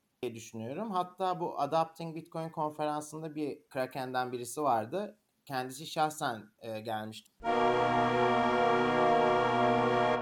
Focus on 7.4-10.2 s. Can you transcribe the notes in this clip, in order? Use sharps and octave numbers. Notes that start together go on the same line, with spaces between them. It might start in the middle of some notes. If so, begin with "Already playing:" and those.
B2 D#3 A#3 A#4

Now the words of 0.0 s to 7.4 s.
diye düşünüyorum. Hatta bu Adapting Bitcoin konferansında bir Kraken'den birisi vardı. Kendisi şahsen e, gelmişti.